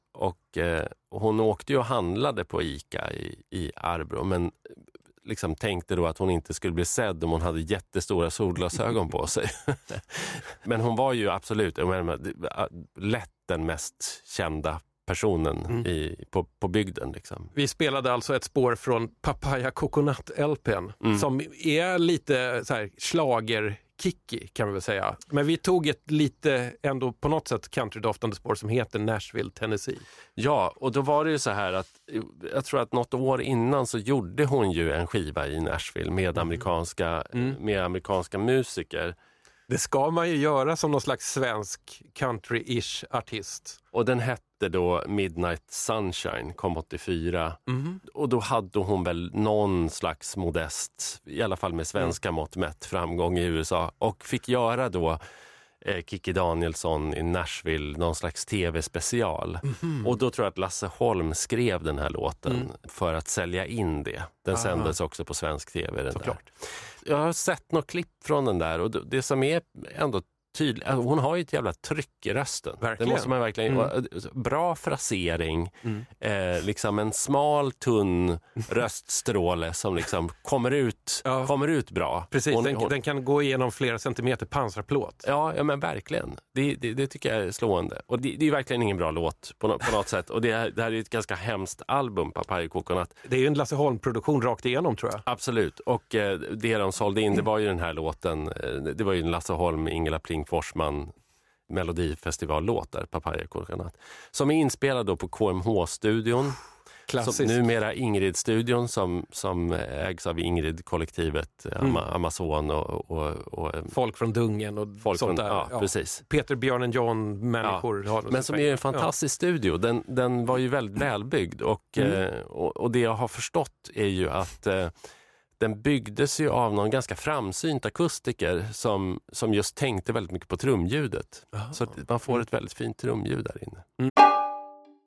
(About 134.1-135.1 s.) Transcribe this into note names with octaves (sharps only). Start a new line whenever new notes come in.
D4 G4 G#5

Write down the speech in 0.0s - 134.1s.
Och, eh, hon åkte ju och handlade på ICA i, i Arbro, men liksom tänkte då att hon inte skulle bli sedd om hon hade jättestora solglasögon på sig. men hon var ju absolut lätt den mest kända personen i, på, på bygden. Liksom. Vi spelade alltså ett spår från Papaya Coconut LPn Mm. som är lite så här slager Kikki kan vi väl säga. Men vi tog ett lite ändå på något sätt countrydoftande spår som heter Nashville, Tennessee. Ja, och då var det ju så här att jag tror att något år innan så gjorde hon ju en skiva i Nashville med amerikanska, med amerikanska musiker. Det ska man ju göra som någon slags svensk country-ish artist. Och den hette då Midnight Sunshine, kom 84. Och då hade hon väl någon slags modest, i alla fall med svenska mått mätt, framgång i USA. Och fick göra då eh, Kikki Danielsson i Nashville, någon slags tv-special. Och då tror jag att Lasse Holm skrev den här låten för att sälja in det. Den sändes också på svensk tv. Den där. Jag har sett något klipp från den där och det som är ändå tydligt, alltså hon har ju ett jävla tryck i rösten. Verkligen. Det måste man verkligen, och, eh, Bra frasering, eh, liksom en smal tunn röststråle som liksom kommer ut, Ja. kommer ut bra. Precis, Hon- den, hon- den kan gå igenom flera centimeter pansarplåt. Ja, ja men verkligen. Det, det, det tycker jag är slående. Och det, det är verkligen ingen bra låt på, nå- på något sätt. Och det här är ett ganska hemskt album, Papaya Coconut. Det är ju en Lasse Holm-produktion rakt igenom tror jag. Absolut. Och eh, det de sålde in, det var ju den här låten. Eh, det var ju en Lasse Holm, Ingela Pling Forsman Melodifestivallåt där, Papaya Coconut. Som är inspelad då på KMH-studion. Som Klassiskt. numera Ingrid-studion som, som ägs av Ingrid-kollektivet, eh, Mm. Ama- Amazon och, och, och eh, Folk från Dungen och folk sånt från, där. ja, precis. Peter, Björn John människor. har Men som är en fantastisk studio. Den, den var ju väldigt välbyggd och, Mm. eh, och, och det jag har förstått är ju att den byggdes ju av någon ganska framsynt akustiker som, som just tänkte väldigt mycket på trumljudet. Så att man får ett väldigt fint trumljud där inne.